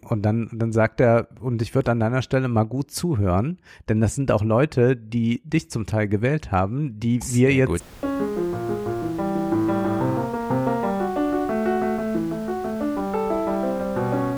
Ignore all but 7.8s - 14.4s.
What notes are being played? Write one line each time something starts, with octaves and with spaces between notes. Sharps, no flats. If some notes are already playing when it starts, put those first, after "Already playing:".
C#4
G#3
F3
A#2
G#3
A#2
E3
G3
E3
A2
G3
A2
C3
A#3
A#3
C3
A#3
G3
F#4
D4
F#4
A3
F#4
A3
A3
E3
A3
F#4
A3
D4
G3
A4
E4
G3
C4
G3
B2
C#4